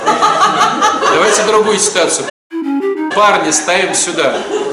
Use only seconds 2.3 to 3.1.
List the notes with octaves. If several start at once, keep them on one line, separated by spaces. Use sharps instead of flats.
E4
C#4
G4
D#4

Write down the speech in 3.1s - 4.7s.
Парни ставим сюда.